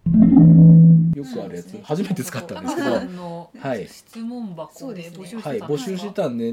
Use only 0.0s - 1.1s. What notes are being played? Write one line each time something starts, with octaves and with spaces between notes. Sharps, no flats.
F3
A3
C4
D4
E3